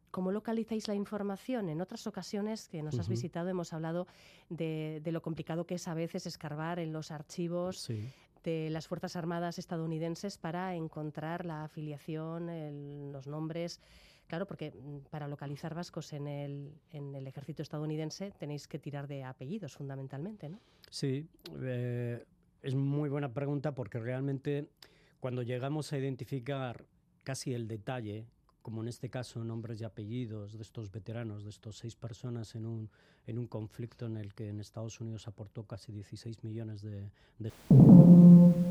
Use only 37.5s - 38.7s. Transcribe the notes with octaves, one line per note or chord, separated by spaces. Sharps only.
C3
D3
F3